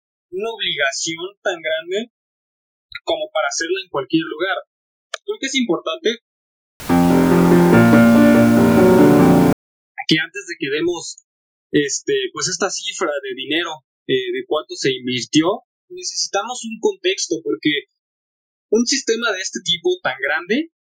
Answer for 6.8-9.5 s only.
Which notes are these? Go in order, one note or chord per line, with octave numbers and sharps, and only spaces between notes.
F2
F1
F3
F3
A#2
A#2
D4
A#2
F1
F#3
D3
F2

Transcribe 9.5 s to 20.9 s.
que antes de que demos este, pues esta cifra de dinero eh, de cuánto se invirtió, necesitamos un contexto porque un sistema de este tipo tan grande